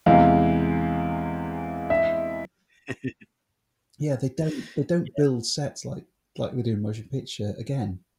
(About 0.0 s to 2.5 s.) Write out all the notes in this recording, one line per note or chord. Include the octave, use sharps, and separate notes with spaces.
E2 C3 E3 G#3 F5
E5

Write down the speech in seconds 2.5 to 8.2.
But yeah, they don't they don't build sets like like we do in motion picture again.